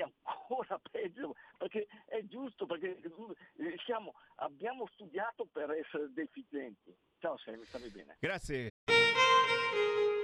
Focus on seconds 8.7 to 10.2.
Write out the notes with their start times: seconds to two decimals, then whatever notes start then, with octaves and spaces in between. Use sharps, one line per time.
8.88 A#4
9.17 C5
9.46 A#4
9.75 G#4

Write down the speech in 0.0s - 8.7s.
ancora peggio, perché è giusto, perché eh, siamo, abbiamo studiato per essere deficienti. Ciao Sammy, stammi bene. Grazie,